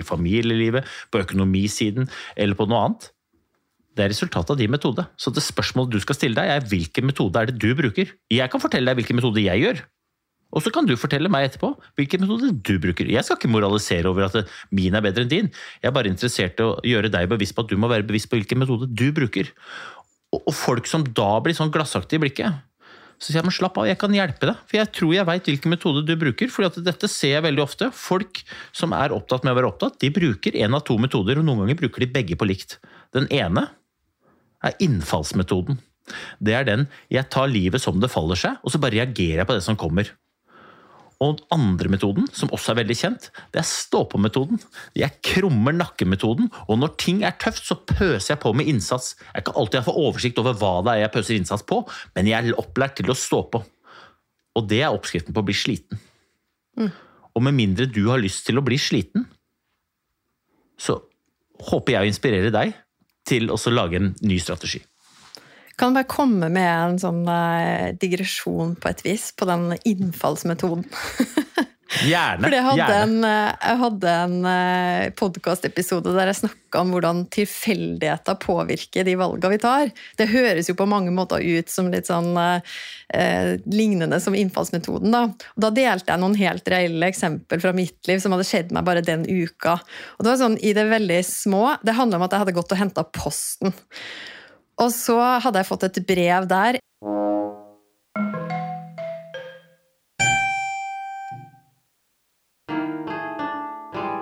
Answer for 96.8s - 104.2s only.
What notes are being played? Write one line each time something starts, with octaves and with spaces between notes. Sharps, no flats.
G#2
G#3
E3
F#5
E5
C5
G5
D#3 A#3 E4
A3 G#4
D4
E3 G3 G#3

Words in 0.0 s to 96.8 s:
i familielivet, på økonomisiden eller på noe annet, det er resultatet av din metode. Så det spørsmålet du skal stille deg, er hvilken metode er det du bruker. Jeg kan fortelle deg hvilken metode jeg gjør. Og så kan du fortelle meg etterpå hvilken metode du bruker. Jeg skal ikke moralisere over at min er bedre enn din. Jeg er bare interessert i å gjøre deg bevisst på at du må være bevisst på hvilken metode du bruker. Og folk som da blir sånn glassaktige i blikket, så sier jeg men slapp av, jeg kan hjelpe deg. For jeg tror jeg veit hvilken metode du bruker. For dette ser jeg veldig ofte. Folk som er opptatt med å være opptatt, de bruker én av to metoder, og noen ganger bruker de begge på likt. Den ene er innfallsmetoden. Det er den jeg tar livet som det faller seg, og så bare reagerer jeg på det som kommer. Og den andre metoden, som også er veldig kjent, det er stå-på-metoden. Jeg krummer nakkemetoden, og når ting er tøft, så pøser jeg på med innsats. Jeg kan alltid få oversikt over hva det er jeg pøser innsats på, men jeg er opplært til å stå på. Og det er oppskriften på å bli sliten. Mm. Og med mindre du har lyst til å bli sliten, så håper jeg å inspirere deg til å lage en ny strategi. Kan bare komme med en sånn uh, digresjon på et vis på den innfallsmetoden? Gjerne. Fordi jeg hadde gjerne. en, eh, jeg uh, podkastepisode der jeg snakka om hvordan tilfeldigheter påvirker de valgene vi tar. Det høres jo på mange måter ut som litt sånn eh, lignende som innfallsmetoden. Da. Og da delte jeg noen helt reelle eksempel fra mitt liv som hadde skjedd meg bare den uka. Og det var sånn i det veldig små. Det handla om at jeg hadde gått og henta posten. Og så hadde jeg fått et brev der.